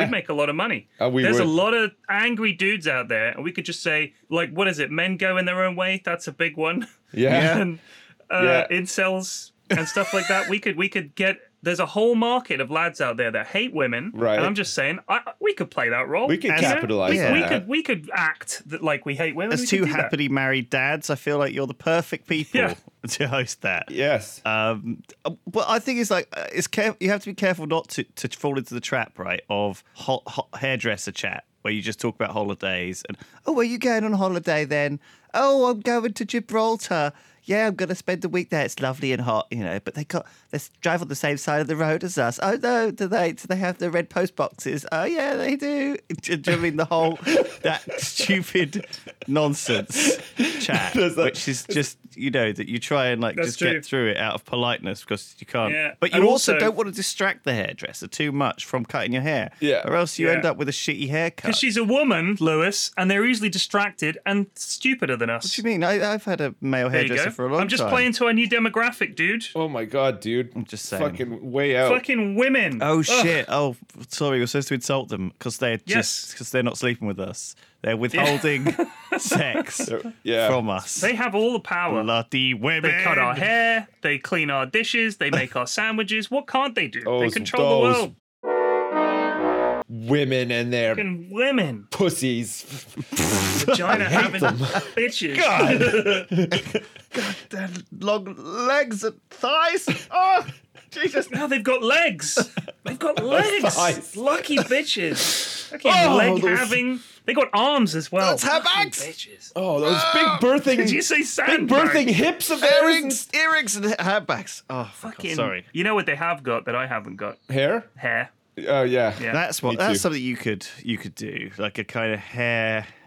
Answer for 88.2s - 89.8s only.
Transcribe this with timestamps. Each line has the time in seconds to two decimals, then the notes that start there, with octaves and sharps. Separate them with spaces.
88.44 A3 D4 F#4 A#4 B4
88.92 G3 A3 B3 D#4
89.38 B1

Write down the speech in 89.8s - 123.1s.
women and their Fucking women. pussies. Vagina having bitches. God. God, their long legs and thighs. Oh, Jesus! Now they've got legs. They've got legs. Lucky bitches. Fucking Oh, leg those- having. They got arms as well. Those have Fucking bags. Bitches. Oh, those big birthing, Did you say sand? big birthing hips of theirs. Earrings, earrings, and handbags. Oh, fuck, Fucking- sorry. You know what they have got that I haven't got? Hair? Hair. Oh yeah. Yeah. That's what. That's something you could you could do, like a kind of hair